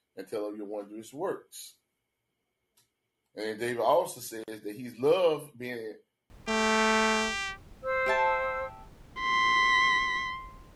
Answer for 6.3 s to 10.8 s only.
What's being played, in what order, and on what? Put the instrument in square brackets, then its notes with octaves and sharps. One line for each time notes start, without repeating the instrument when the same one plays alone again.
[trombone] A3 [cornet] G4
[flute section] C5 E6
[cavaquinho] G4 E5 A5
[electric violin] C6 B6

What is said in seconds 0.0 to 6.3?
and tell of your wondrous works. And David also says that he's loved being